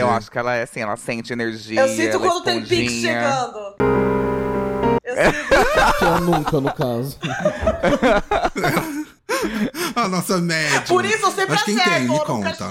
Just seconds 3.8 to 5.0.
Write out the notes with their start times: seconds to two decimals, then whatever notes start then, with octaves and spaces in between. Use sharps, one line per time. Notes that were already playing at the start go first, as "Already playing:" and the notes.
Already playing: C2 C3 G3 G#3 C4 G#4 A#4
3.95 G3
4.25 G3
4.54 G3
4.83 C3 A#3 A#4